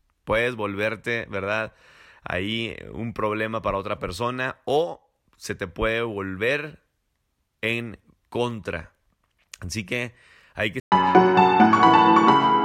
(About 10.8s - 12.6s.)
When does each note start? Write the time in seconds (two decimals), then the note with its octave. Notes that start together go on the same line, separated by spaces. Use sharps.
10.92 F#2 B5
11.15 F#3 F#5
11.37 F#2 A5
11.60 A2 F#5
11.73 C#6
11.83 E3 B5
11.94 A5
12.05 E3
12.16 C#6
12.27 C#2 B5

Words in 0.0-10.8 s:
Puedes volverte, ¿verdad? Ahí un problema para otra persona o se te puede volver en contra. Así que hay que